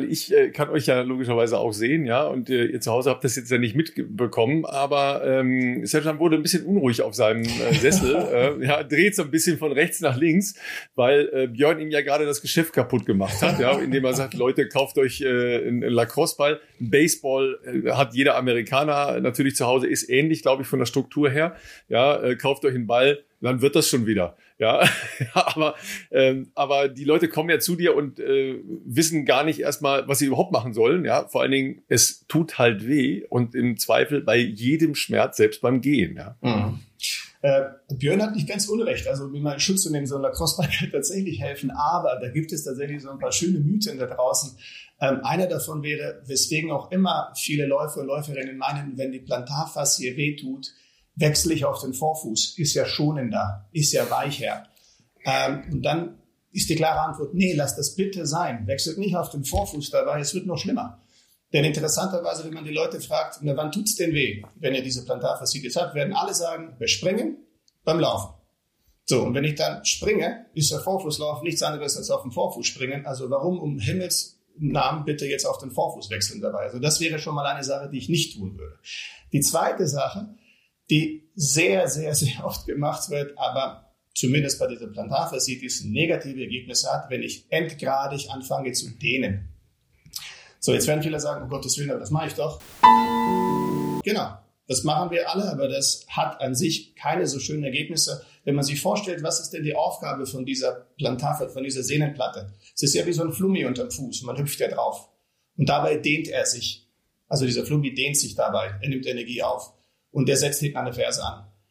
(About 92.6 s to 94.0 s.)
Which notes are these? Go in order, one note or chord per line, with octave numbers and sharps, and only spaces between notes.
A#3 A5 B5
A#3
F#3
D3
D3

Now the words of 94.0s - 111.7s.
Genau, das machen wir alle, aber das hat an sich keine so schönen Ergebnisse. Wenn man sich vorstellt, was ist denn die Aufgabe von dieser Plantarfaszie, von dieser Sehnenplatte? Es ist ja wie so ein Flummi unterm Fuß, man hüpft ja drauf. Und dabei dehnt er sich. Also dieser Flummi dehnt sich dabei, er nimmt Energie auf. Und der setzt hinten eine Ferse an.